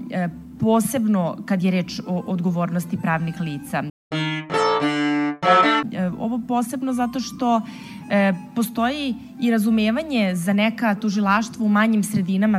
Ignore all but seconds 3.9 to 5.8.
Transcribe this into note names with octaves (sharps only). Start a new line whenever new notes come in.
D#3
F2 A#2 A4
D3 D4
F3 F#3 A3
A3 D4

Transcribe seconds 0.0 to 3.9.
E, posebno kad je reč o odgovornosti pravnih lica.